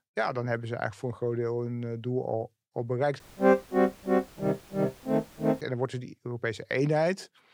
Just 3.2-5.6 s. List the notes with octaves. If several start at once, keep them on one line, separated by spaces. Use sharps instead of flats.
G3 C4 G4 C5
G3 C4 F#4
G3 C4 F#4
C3 D#3 G3
C3 D#3 G3
D#3 A3 C4
D#3 A3 C4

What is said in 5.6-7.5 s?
En dan wordt er die Europese eenheid,